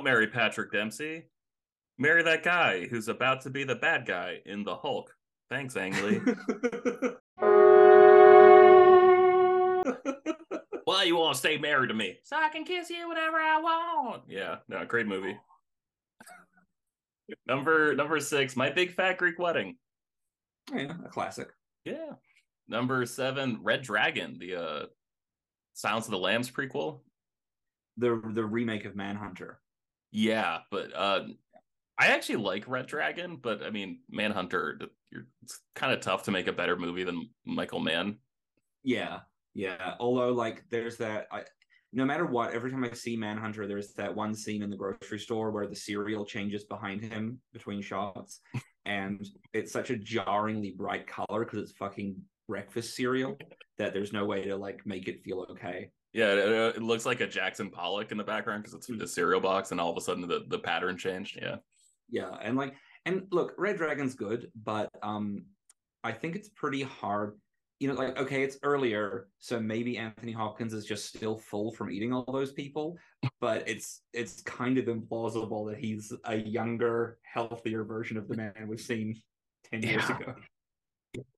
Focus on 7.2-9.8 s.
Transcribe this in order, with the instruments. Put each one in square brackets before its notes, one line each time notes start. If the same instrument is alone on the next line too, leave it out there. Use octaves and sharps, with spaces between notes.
[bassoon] G#3 [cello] F#4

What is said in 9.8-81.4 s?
Why you want to stay married to me? So I can kiss you whenever I want. Yeah, no, great movie. number number six, My Big Fat Greek Wedding. Yeah, a classic. Yeah. Number seven, Red Dragon, the uh Silence of the Lambs prequel? The the remake of Manhunter. Yeah, but uh I actually like Red Dragon, but I mean Manhunter it's kind of tough to make a better movie than Michael Mann. Yeah. Yeah, although like there's that I no matter what, every time I see Manhunter, there's that one scene in the grocery store where the cereal changes behind him between shots. and it's such a jarringly bright color because it's fucking breakfast cereal that there's no way to like make it feel okay. Yeah, it, it looks like a Jackson Pollock in the background because it's a cereal box, and all of a sudden the the pattern changed. Yeah, yeah, and like, and look, Red Dragon's good, but um, I think it's pretty hard. You know, like okay, it's earlier, so maybe Anthony Hopkins is just still full from eating all those people, but it's it's kind of implausible that he's a younger, healthier version of the man we've seen ten yeah. years ago